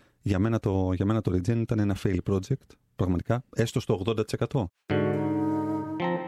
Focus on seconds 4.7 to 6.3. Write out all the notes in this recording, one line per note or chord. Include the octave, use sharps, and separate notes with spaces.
G#2 D3 F#4
D#4
F3 C4 A#5